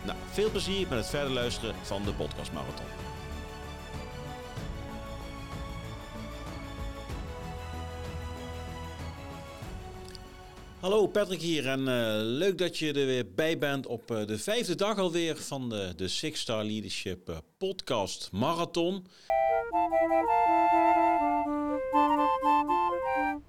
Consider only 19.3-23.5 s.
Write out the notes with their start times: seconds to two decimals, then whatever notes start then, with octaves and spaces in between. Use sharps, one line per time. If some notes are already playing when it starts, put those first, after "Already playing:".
Already playing: E5 G5
19.48 A#4
19.72 E4 F5 A5
19.91 E5 G5
19.98 E4
20.09 E5 G5
20.21 A#4
20.27 F5 A5
20.46 E4
20.70 E4
20.95 E4
21.19 D4
21.44 D4
21.69 C5
21.92 D4 A5 C6
22.09 A#5
22.17 C5 A5 C6
22.41 D4 A5 C6
22.66 F4 A5 C6
22.90 C5
23.03 G5 A#5
23.15 D4